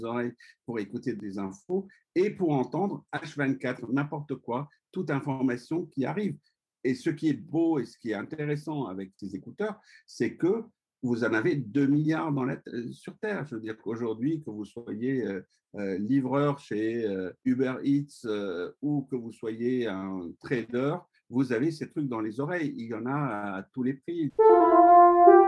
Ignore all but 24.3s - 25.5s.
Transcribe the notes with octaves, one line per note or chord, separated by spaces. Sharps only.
A4
F4
E4
F4
F4
G4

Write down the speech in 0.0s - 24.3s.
oreilles pour écouter des infos et pour entendre H24, n'importe quoi, toute information qui arrive. Et ce qui est beau et ce qui est intéressant avec ces écouteurs, c'est que vous en avez 2 milliards dans la, sur Terre. Je veux dire qu'aujourd'hui, que vous soyez euh, euh, livreur chez euh, Uber Eats ou que vous soyez un trader, vous avez ces trucs dans les oreilles. Il y en a à tous les prix,